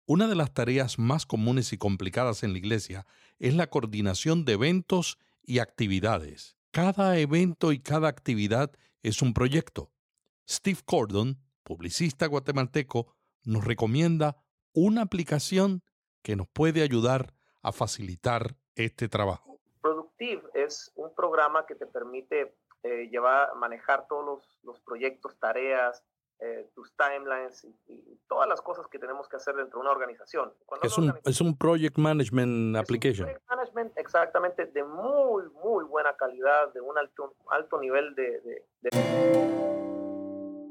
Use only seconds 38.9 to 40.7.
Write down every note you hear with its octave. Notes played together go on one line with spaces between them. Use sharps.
C3 D#3 E3 A3 C4 D4
G2